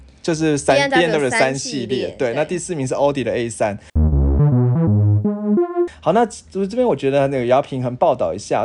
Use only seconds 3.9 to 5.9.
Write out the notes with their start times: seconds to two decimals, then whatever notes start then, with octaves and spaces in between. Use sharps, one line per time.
3.95 D#2
4.12 C#2
4.39 D3
4.52 B2
4.75 E3
4.87 G#2
5.25 G#3
5.57 F4